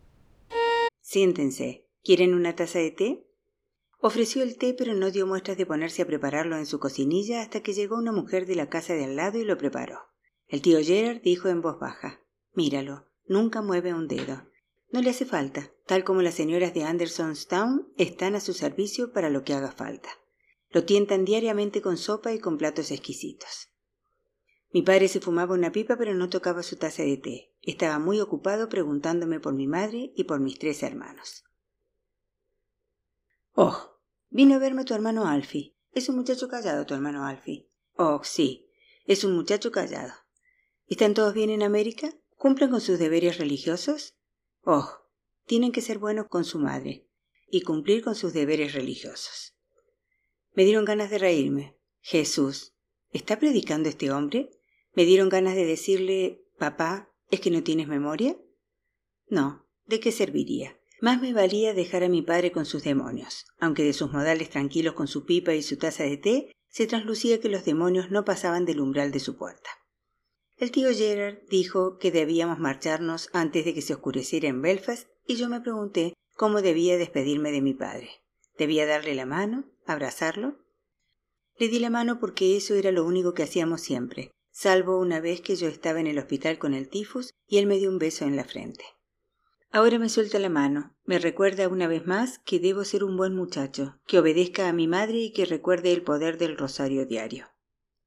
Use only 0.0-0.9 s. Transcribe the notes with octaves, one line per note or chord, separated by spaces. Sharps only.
A#4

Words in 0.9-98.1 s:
Siéntense. ¿Quieren una taza de té? Ofreció el té, pero no dio muestras de ponerse a prepararlo en su cocinilla hasta que llegó una mujer de la casa de al lado y lo preparó. El tío Gerard dijo en voz baja Míralo, nunca mueve un dedo. No le hace falta, tal como las señoras de Andersonstown están a su servicio para lo que haga falta. Lo tientan diariamente con sopa y con platos exquisitos. Mi padre se fumaba una pipa pero no tocaba su taza de té. Estaba muy ocupado preguntándome por mi madre y por mis tres hermanos. Oh, vino a verme tu hermano Alfie. Es un muchacho callado tu hermano Alfie. Oh, sí, es un muchacho callado. ¿Están todos bien en América? ¿Cumplen con sus deberes religiosos? Oh, tienen que ser buenos con su madre y cumplir con sus deberes religiosos. Me dieron ganas de reírme. Jesús, ¿está predicando este hombre? Me dieron ganas de decirle, papá, ¿es que no tienes memoria? No, ¿de qué serviría? Más me valía dejar a mi padre con sus demonios, aunque de sus modales tranquilos con su pipa y su taza de té se traslucía que los demonios no pasaban del umbral de su puerta. El tío Gerard dijo que debíamos marcharnos antes de que se oscureciera en Belfast y yo me pregunté cómo debía despedirme de mi padre. ¿Debía darle la mano? ¿Abrazarlo? Le di la mano porque eso era lo único que hacíamos siempre, salvo una vez que yo estaba en el hospital con el tifus y él me dio un beso en la frente. Ahora me suelta la mano, me recuerda una vez más que debo ser un buen muchacho, que obedezca a mi madre y que recuerde el poder del rosario diario.